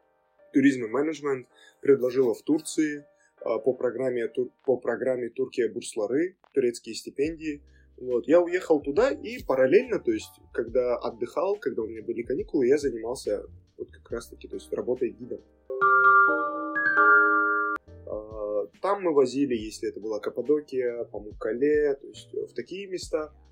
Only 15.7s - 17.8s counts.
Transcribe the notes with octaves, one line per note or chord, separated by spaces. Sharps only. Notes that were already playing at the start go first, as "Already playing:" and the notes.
Already playing: G4 C5
D6 F6
D6 F6
D#4 A#4 D5
G#6
G6
D#4 G#4 D5 D6 F6